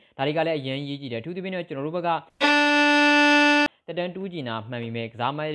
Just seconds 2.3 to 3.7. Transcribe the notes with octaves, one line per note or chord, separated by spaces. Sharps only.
D4